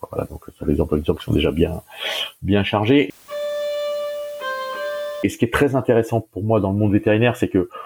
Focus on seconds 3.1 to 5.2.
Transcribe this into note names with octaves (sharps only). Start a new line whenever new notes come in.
D5
C5
D5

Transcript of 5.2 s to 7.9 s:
Et ce qui est très intéressant pour moi dans le monde vétérinaire, c'est que